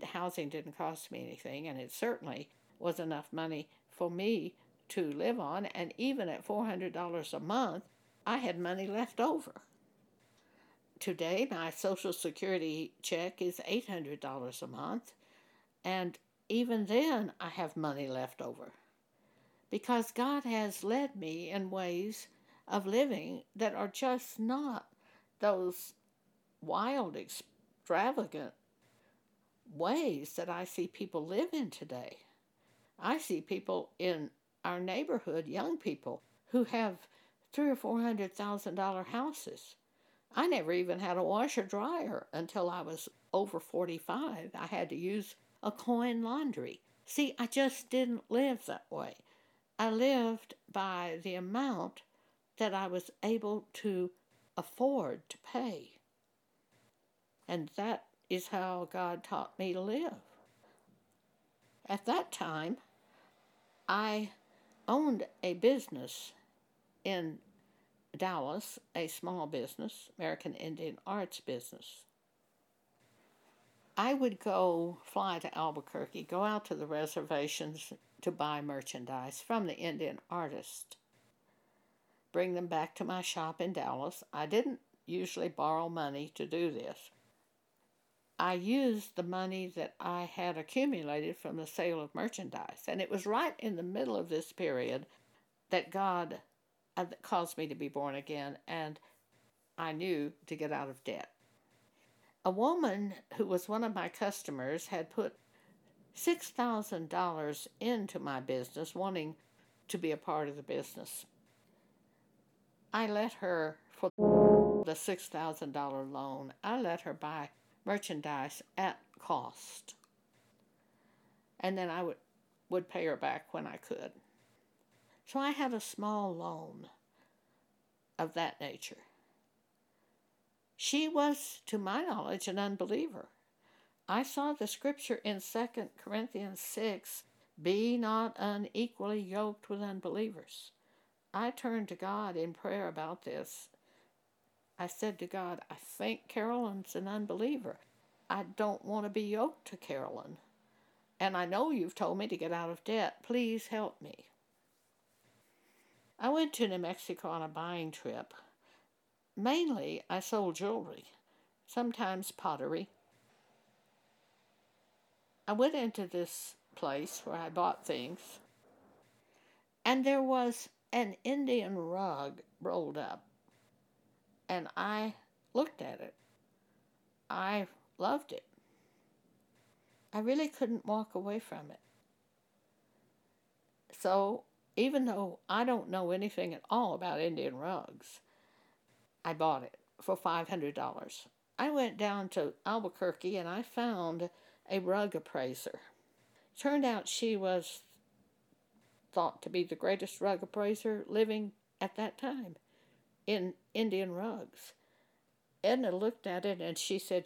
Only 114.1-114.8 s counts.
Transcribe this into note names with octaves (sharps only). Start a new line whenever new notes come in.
D2 C#3 F3 G#3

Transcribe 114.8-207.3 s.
the $6,000 loan, I let her buy merchandise at cost. And then I would, would pay her back when I could. So I had a small loan of that nature. She was, to my knowledge, an unbeliever. I saw the scripture in 2 Corinthians 6 be not unequally yoked with unbelievers. I turned to God in prayer about this I said to God, I think Carolyn's an unbeliever. I don't want to be yoked to Carolyn. And I know you've told me to get out of debt. Please help me. I went to New Mexico on a buying trip. Mainly, I sold jewelry, sometimes pottery. I went into this place where I bought things, and there was an Indian rug rolled up. And I looked at it. I loved it. I really couldn't walk away from it. So, even though I don't know anything at all about Indian rugs, I bought it for $500. I went down to Albuquerque and I found a rug appraiser. Turned out she was thought to be the greatest rug appraiser living at that time in Indian rugs. Edna looked at it and she said,